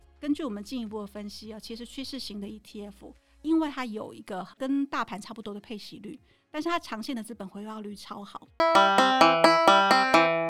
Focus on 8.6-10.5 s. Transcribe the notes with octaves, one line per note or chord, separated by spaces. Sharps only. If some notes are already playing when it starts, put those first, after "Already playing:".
Already playing: E4
G3
C4
E3
E4
G3
C4
E3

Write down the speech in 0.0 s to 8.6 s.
根据我们进一步的分析啊，其实趋势型的 ETF，因为它有一个跟大盘差不多的配息率，但是它长线的资本回报率超好。